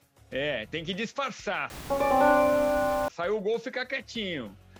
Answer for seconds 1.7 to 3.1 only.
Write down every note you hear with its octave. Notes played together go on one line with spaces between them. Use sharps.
C#4
D5
C4
D4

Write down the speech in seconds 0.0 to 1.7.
É, tem que disfarçar.